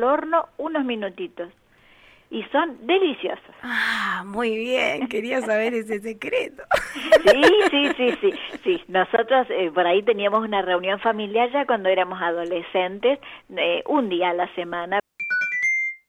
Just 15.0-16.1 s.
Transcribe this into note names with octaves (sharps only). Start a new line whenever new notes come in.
D7
F#6
D7
B6
C7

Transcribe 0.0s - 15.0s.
horno unos minutitos y son deliciosos. Ah, muy bien, quería saber ese secreto. Sí, sí, sí, sí, sí. Nosotros eh, por ahí teníamos una reunión familiar ya cuando éramos adolescentes, eh, un día a la semana